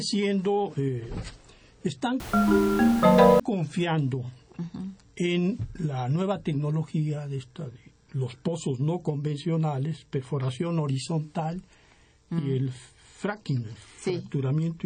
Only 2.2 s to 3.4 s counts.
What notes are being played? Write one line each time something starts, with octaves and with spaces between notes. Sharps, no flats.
G#3
D#4 G4
A#3
D#3 F#3 B4 D#5 A5
A#4 B4 D5 F5 G5 B5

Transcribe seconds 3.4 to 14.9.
confiando en la nueva tecnología de esta de los pozos no convencionales, perforación horizontal y el fracking, Sí. fracturamiento